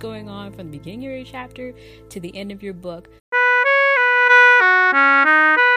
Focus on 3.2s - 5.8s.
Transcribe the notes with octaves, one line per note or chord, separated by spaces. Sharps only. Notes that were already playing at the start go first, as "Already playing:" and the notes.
B4
C#5
B4
B4
F#4
C#4
D#4
B4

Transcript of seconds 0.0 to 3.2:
going on from the beginning of your chapter to the end of your book,